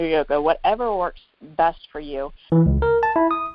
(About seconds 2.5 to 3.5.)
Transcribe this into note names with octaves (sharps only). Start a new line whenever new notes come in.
E3
C#2
A#4
A5
E4
D#6